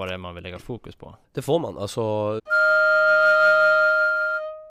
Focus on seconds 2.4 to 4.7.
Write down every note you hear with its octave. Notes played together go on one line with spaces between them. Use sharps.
D#5 F6